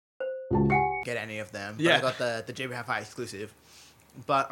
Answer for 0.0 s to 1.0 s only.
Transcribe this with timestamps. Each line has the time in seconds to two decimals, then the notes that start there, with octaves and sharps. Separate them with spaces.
0.20 C5
0.51 C#2 F#4 A5
0.70 G4 F#5 G#5 C#7